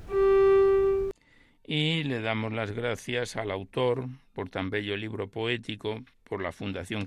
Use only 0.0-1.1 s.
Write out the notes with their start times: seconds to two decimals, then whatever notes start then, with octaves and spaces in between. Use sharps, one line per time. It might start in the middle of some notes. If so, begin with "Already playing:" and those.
0.11 G4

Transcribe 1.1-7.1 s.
y le damos las gracias al autor por tan bello libro poético, por la fundación